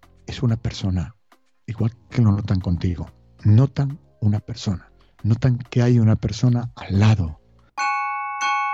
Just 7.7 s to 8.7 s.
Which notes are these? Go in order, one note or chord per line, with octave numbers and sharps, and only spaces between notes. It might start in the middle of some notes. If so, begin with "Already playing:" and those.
G#5 C#6 F#6 C#7 E7
G#5 C#6 F#6 C#7 E7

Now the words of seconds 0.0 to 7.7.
es una persona, igual que lo notan contigo. Notan una persona, notan que hay una persona al lado,